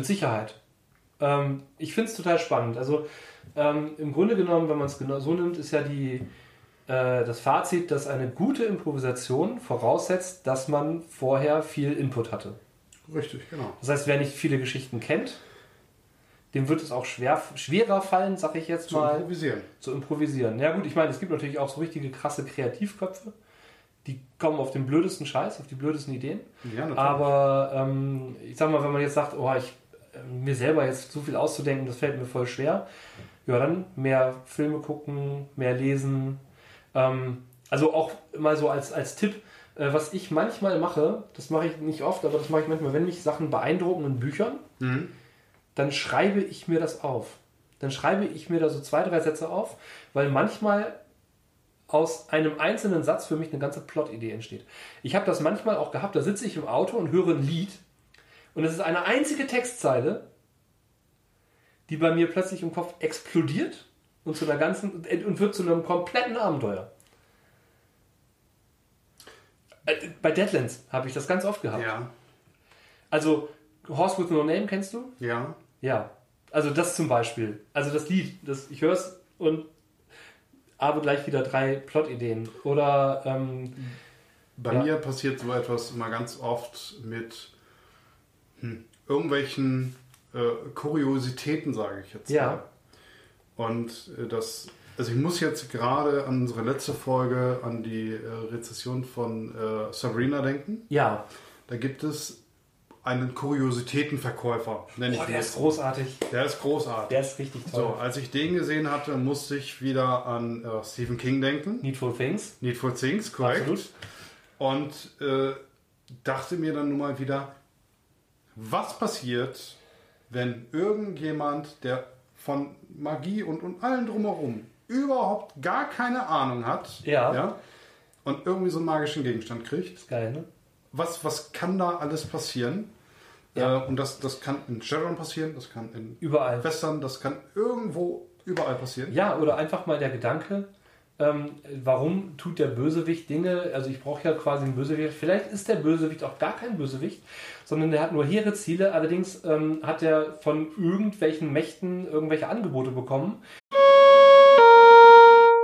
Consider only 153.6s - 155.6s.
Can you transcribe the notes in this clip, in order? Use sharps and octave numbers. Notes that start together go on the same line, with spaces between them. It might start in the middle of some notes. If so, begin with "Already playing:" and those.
C#5
A#4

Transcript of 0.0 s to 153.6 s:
Sicherheit. Ähm, ich finde es total spannend. Also ähm, im Grunde genommen, wenn man es genau so nimmt, ist ja die, äh, das Fazit, dass eine gute Improvisation voraussetzt, dass man vorher viel Input hatte. Richtig, genau. Das heißt, wer nicht viele Geschichten kennt, dem wird es auch schwer, schwerer fallen, sag ich jetzt Zu mal, improvisieren. zu improvisieren. Ja gut, ich meine, es gibt natürlich auch so richtige krasse Kreativköpfe, die kommen auf den blödesten Scheiß, auf die blödesten Ideen. Ja, natürlich. Aber ähm, ich sag mal, wenn man jetzt sagt, oh, ich mir selber jetzt so viel auszudenken, das fällt mir voll schwer, ja, dann mehr Filme gucken, mehr lesen. Ähm, also auch mal so als, als Tipp, äh, was ich manchmal mache, das mache ich nicht oft, aber das mache ich manchmal, wenn mich Sachen beeindrucken in Büchern, Mhm. dann schreibe ich mir das auf. Dann schreibe ich mir da so zwei, drei Sätze auf, weil manchmal aus einem einzelnen Satz für mich eine ganze Plotidee entsteht. Ich habe das manchmal auch gehabt, da sitze ich im Auto und höre ein Lied und es ist eine einzige Textzeile, die bei mir plötzlich im Kopf explodiert und zu einer ganzen und wird zu einem kompletten Abenteuer. Äh, Bei Deadlands habe ich das ganz oft gehabt. Ja, Also Horse with No Name kennst du? ja. Ja, also das zum Beispiel. Also das Lied, das, ich höre es und habe gleich wieder drei Plotideen. Oder ähm, Bei Ja. mir passiert so etwas immer ganz oft mit hm, irgendwelchen äh, Kuriositäten, sage ich jetzt. Ja. mal. Und äh, das, also ich muss jetzt gerade an unsere letzte Folge, an die äh, Rezession von äh, Sabrina denken. ja, Da gibt es einen Kuriositätenverkäufer, nenne ich oh, der ist großartig. Der ist großartig. Der ist richtig so, toll. als ich den gesehen hatte, musste ich wieder an äh, Stephen King denken. Needful Things. Needful Things, korrekt. Absolut. Und äh, dachte mir dann nun mal wieder, was passiert, wenn irgendjemand, der von Magie und, und allen drumherum überhaupt gar keine Ahnung hat Ja. und irgendwie so einen magischen Gegenstand kriegt, Ist geil, ne? was, was kann da alles passieren? Ja. Äh, und das, das kann in Shadowrun passieren, das kann in Überall. Western, das kann irgendwo überall passieren. Ja, oder einfach mal der Gedanke, ähm, warum tut der Bösewicht Dinge, also ich brauche ja quasi einen Bösewicht, vielleicht ist der Bösewicht auch gar kein Bösewicht, sondern der hat nur hehre Ziele, allerdings ähm, hat er von irgendwelchen Mächten irgendwelche Angebote bekommen,